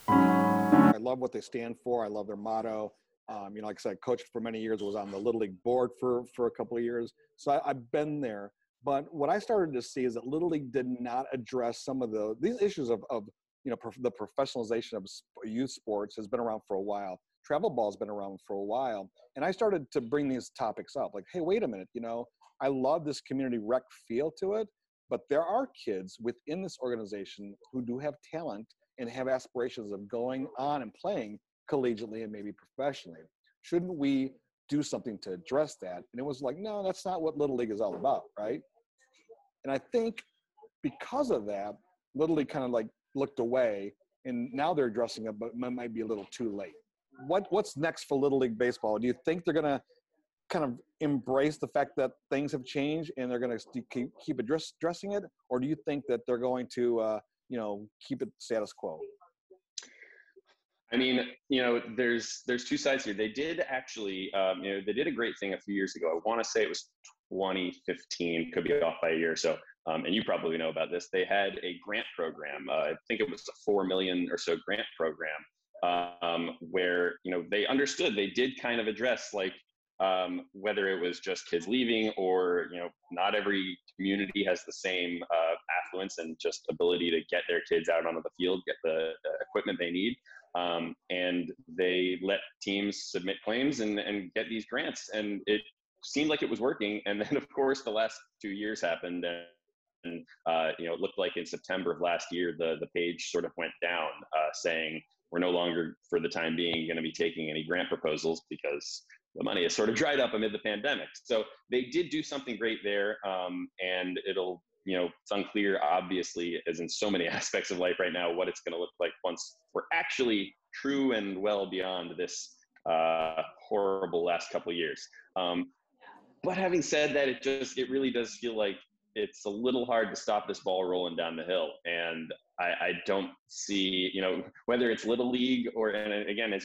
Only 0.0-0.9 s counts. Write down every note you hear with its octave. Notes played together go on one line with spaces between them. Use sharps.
G#2 F#3 C#4 B5
D3 F#3 A3 C#4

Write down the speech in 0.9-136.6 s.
I love what they stand for. I love their motto. Um, you know, like I said, coached for many years, was on the Little League board for for a couple of years, so I, I've been there but what I started to see is that Little League did not address some of the these issues of, of you know prof, the professionalization of youth sports has been around for a while. Travel ball's been around for a while, and I started to bring these topics up. Like, hey, wait a minute, you know, I love this community rec feel to it, but there are kids within this organization who do have talent and have aspirations of going on and playing collegiately and maybe professionally. Shouldn't we do something to address that? And it was like, no, that's not what Little League is all about, right? And I think because of that, Little League kind of like looked away, and now they're addressing it, but it might be a little too late. What what's next for Little League baseball? Do you think they're gonna kind of embrace the fact that things have changed and they're going to keep keep address, addressing it, or do you think that they're going to uh, you know keep it status quo? I mean, you know, there's there's two sides here. They did actually, um, you know, they did a great thing a few years ago. I want to say it was 2015, could be off by a year or so. Um, and you probably know about this. They had a grant program. Uh, I think it was a four million or so grant program, um, where you know they understood they did kind of address like um, whether it was just kids leaving or you know not every community has the same uh, affluence and just ability to get their kids out onto the field, get the, the equipment they need. Um, and they let teams submit claims and, and get these grants. And it seemed like it was working. And then, of course, the last two years happened. And, uh, you know, it looked like in September of last year, the, the page sort of went down uh, saying, we're no longer, for the time being, going to be taking any grant proposals because the money has sort of dried up amid the pandemic. So they did do something great there. Um, and it'll, you know, it's unclear, obviously, as in so many aspects of life right now, what it's going to look like once we're actually true and well beyond this uh, horrible last couple years. Um, but having said that, it just it really does feel like it's a little hard to stop this ball rolling down the hill. And I, I don't see, you know, whether it's little league or, and again, as